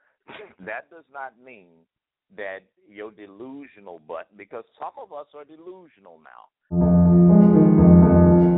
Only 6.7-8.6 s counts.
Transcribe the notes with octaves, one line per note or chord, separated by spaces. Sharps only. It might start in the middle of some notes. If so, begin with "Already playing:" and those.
Already playing: F2 F3 F4
F2
F3
G#3
D#3
F2
F2
F3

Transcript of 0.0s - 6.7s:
that does not mean that you're delusional, but because some of us are delusional now.